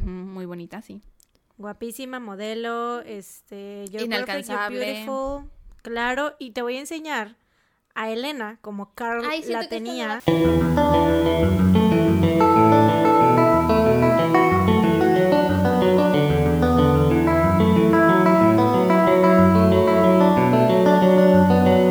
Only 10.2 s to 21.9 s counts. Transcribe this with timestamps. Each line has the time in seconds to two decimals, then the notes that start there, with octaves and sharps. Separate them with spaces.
10.28 E3
10.45 E2
10.61 E2
10.77 D4
10.94 E3
11.09 E2
11.26 E3
11.43 F#2
11.59 F#2
11.75 A3
11.92 E3
12.08 F#2
12.23 E3
12.41 A4
12.56 A2
12.72 D4
12.88 E3
13.05 A4
13.21 B2
13.38 E4
13.53 E2
13.69 A3
13.86 B2
14.03 E4
14.19 E3
14.35 F#4
14.52 F#2
14.68 A3
14.84 E3
15.01 F#4
15.16 F#3
15.32 D4
15.49 F#2
15.65 B3
15.82 F#3
15.98 D4
16.14 D3
16.30 E2
16.46 E2
16.62 B3
16.79 D3
16.95 E2
17.11 E3
17.27 E4
17.44 F#2
17.60 A3
17.76 E3
17.93 E4
18.09 F#3
18.26 E4
18.41 A2
18.58 B3
18.74 F#3
18.90 E4
19.07 F#3
19.24 E4
19.39 F#2
19.55 A3
19.72 F#3
19.87 E4
20.04 F#3
20.21 D4
20.37 B2
20.53 A3
20.70 F#3
20.86 D4
21.02 F#3
21.18 D4
21.34 F#2
21.50 B3
21.66 F#3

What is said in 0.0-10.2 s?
Muy bonita, sí. Guapísima, modelo, este, you're Inalcanzable. beautiful. Claro, y te voy a enseñar a Elena como Carl Ay, siento la que esto me va a tenía.